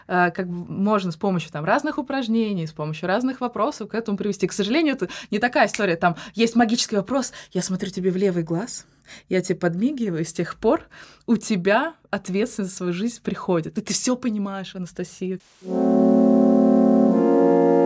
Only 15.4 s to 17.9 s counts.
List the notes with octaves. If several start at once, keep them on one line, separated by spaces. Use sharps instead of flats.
F#3 A3 C4
F3 A#3 C#4 F4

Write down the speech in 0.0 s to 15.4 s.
э, как можно с помощью там разных упражнений, с помощью разных вопросов к этому привести. К сожалению, это не такая история, там есть магический вопрос, я смотрю тебе в левый глаз, я тебе подмигиваю, с тех пор у тебя ответственность за свою жизнь приходит. И ты все понимаешь, Анастасия.